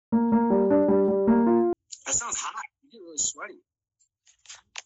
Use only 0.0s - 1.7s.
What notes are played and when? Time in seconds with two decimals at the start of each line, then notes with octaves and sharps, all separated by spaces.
0.12 A#3
0.32 A#3
0.50 G3
0.70 D4
0.88 G3
1.08 G3
1.27 A#3
1.46 F4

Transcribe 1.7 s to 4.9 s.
That sounds hot. You get really sweaty.